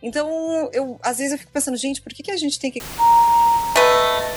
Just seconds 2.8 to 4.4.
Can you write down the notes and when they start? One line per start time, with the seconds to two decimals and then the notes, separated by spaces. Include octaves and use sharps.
2.98 A#5
3.76 A3 B4 D#5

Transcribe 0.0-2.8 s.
Então, eu às vezes eu fico pensando, gente, por que, que a gente tem que